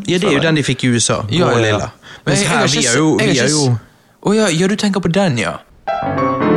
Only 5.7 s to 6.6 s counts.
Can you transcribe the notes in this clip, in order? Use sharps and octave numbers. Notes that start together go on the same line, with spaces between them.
E5 F5 G5
G1 C#4
C3 C4 C#6
G#2 D3 F3 A3 D#4 C6